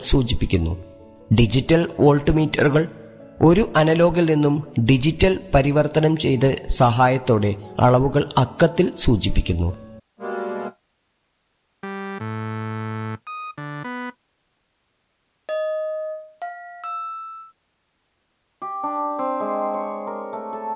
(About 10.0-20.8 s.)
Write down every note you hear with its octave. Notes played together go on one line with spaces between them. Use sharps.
B2 G3 G#3 A#3
G3
A2
D#6
D3
B3
D#5
F5
E6
G4
D4
C4
G#3
C#5
A#4
A3
A4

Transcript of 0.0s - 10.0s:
സൂചിപ്പിക്കുന്നു. ഡിജിറ്റൽ വോൾട്ട് മീറ്ററുകൾ ഒരു അനലോഗിൽ നിന്നും ഡിജിറ്റൽ പരിവർത്തനം ചെയ്ത് സഹായത്തോടെ അളവുകൾ അക്കത്തിൽ സൂചിപ്പിക്കുന്നു.